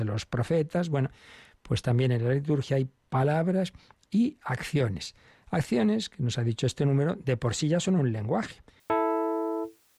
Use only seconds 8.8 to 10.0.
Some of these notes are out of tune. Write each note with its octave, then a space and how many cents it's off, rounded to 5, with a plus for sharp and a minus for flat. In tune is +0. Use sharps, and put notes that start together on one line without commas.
E4 +0 A4 +0